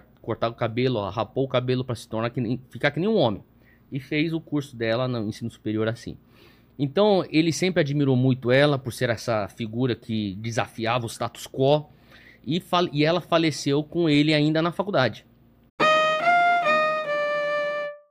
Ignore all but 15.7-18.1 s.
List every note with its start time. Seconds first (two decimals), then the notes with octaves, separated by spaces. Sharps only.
15.80 D#5
16.22 F5
16.65 D#5
17.07 D5